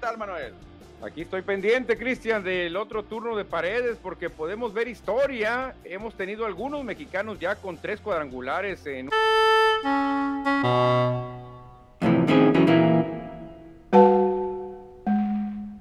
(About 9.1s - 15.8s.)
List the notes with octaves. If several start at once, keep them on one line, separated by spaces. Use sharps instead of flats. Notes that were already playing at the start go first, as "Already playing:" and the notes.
A4
C#4
C#4
B2
F2 A2 C3 E3
A2 D#3 C4 C#4 G#4
F#2 E3 F#3 C#4
A#2 E3 A#3 E4
G3 F#4 B4 F#5 A5
G#3